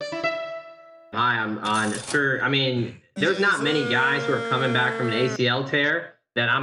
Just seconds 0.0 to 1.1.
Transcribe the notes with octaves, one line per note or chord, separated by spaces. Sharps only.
D5
E4
E5